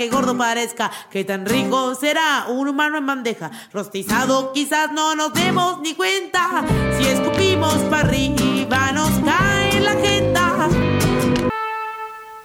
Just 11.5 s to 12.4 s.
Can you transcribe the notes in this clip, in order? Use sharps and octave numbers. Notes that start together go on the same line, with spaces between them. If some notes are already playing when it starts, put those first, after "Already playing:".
Already playing: A4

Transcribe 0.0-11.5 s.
que gordo parezca, que tan rico será un humano en bandeja, rostizado quizás no nos demos ni cuenta, si escupimos para arriba nos cae la jeta,